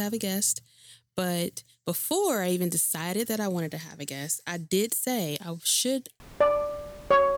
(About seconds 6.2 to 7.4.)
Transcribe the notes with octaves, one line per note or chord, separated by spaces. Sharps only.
D5
C#5